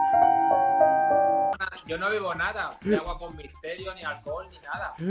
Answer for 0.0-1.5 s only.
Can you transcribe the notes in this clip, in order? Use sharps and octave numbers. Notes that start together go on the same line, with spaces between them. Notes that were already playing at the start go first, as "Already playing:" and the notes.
Already playing: G5 A#5
F5
F#5
C#5
D#5
D5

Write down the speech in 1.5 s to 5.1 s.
na- yo no bebo nada, ni agua con misterio, ni alcohol, ni nada.